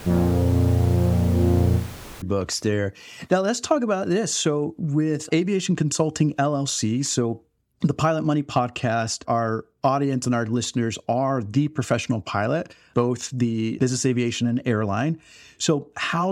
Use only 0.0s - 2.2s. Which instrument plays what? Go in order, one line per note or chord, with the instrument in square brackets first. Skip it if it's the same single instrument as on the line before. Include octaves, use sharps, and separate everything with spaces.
[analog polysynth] F2 A#2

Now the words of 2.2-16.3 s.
books there. Now let's talk about this. So with Aviation Consulting LLC, so the Pilot Money podcast, our audience and our listeners are the professional pilot, both the business aviation and airline. So how